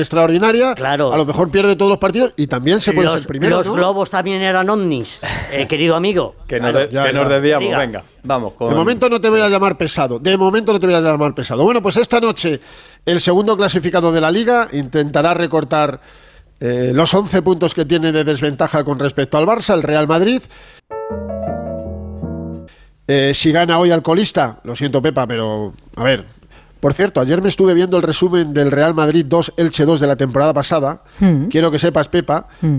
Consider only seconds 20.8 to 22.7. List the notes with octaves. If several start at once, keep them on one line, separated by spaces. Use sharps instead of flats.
A4 C#5
E1 A#4 D5
C#5 E5
E5
E2 E3 A#3 D5 F5
C#5 E5
E1
E2 E3 A#3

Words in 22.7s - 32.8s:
Eh, si gana hoy al colista, lo siento Pepa, pero a ver, Por cierto, ayer me estuve viendo el resumen del Real Madrid 2 Elche 2 de la temporada pasada. Mm. Quiero que sepas, Pepa, Mm.